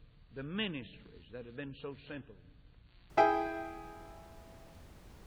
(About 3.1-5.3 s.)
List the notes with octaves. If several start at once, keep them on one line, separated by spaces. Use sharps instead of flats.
E4 G#4 E5 G5 G#5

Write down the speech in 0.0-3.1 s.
the ministries that have been so simple.